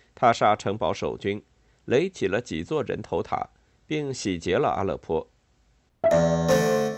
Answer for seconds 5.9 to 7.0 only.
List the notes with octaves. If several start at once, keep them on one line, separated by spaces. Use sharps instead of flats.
E5
E2 D5
D3 A3 D4 C5